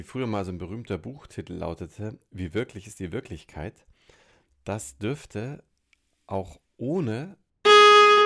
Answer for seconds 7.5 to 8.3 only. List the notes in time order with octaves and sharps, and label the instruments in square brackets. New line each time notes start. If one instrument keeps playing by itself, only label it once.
[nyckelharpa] G#4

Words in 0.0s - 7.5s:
früher mal so ein berühmter Buchtitel lautete, wie wirklich ist die Wirklichkeit? Das dürfte auch ohne